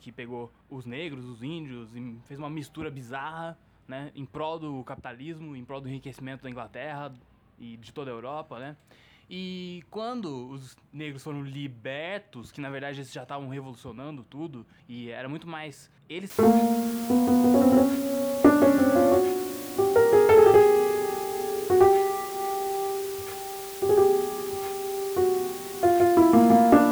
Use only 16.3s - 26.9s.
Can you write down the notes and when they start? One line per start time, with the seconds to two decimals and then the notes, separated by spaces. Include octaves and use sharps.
16.39 A3
16.43 A#3
17.10 B3
17.27 B3
17.44 B3
17.54 C#4
17.61 C4
17.72 C4
17.77 C#4
18.44 D4
18.62 C#4
18.78 C4
18.95 F4
19.11 F#4
19.78 G4
19.96 A#4
20.13 G#4
20.29 A4
20.37 G#4
20.46 G4
20.54 G#4
21.70 F#4
21.81 G4
23.82 G4
23.89 G#4
23.97 G4
25.16 F#4
25.83 F4
26.00 F4
26.17 E4
26.33 A#3
26.50 A#3
26.72 D4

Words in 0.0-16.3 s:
que pegou os negros, os índios, e fez uma mistura bizarra, né? Em prol do capitalismo, em prol do enriquecimento da Inglaterra e de toda a Europa, né? E quando os negros foram libertos, que na verdade eles já estavam revolucionando tudo, e era muito mais. Eles